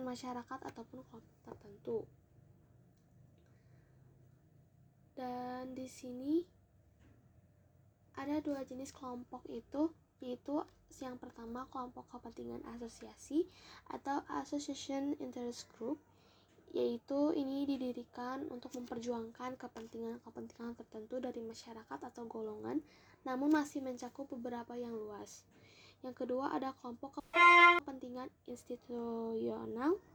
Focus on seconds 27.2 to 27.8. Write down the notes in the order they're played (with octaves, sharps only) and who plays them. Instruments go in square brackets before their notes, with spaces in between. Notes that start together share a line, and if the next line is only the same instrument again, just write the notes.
[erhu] F4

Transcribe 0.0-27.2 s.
masyarakat ataupun kelompok tertentu. Dan di sini ada dua jenis kelompok itu yaitu yang pertama kelompok kepentingan asosiasi atau association interest group yaitu ini didirikan untuk memperjuangkan kepentingan-kepentingan tertentu dari masyarakat atau golongan namun masih mencakup beberapa yang luas. Yang kedua ada kelompok